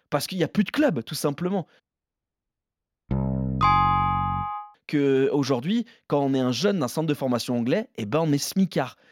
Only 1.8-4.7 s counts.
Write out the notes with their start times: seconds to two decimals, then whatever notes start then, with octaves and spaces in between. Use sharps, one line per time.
3.11 C2
3.61 F#1 G#5 C6 D#6